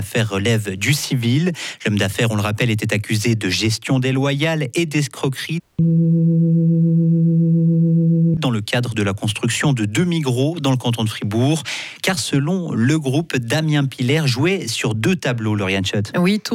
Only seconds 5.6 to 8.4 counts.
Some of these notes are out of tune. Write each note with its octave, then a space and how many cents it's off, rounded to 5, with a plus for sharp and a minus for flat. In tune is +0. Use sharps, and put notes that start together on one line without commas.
E3 +5